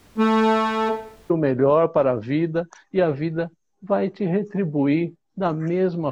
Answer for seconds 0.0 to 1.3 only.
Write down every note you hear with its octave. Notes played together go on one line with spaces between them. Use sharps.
A3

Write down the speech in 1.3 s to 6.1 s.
o melhor para a vida e a vida vai te retribuir da mesma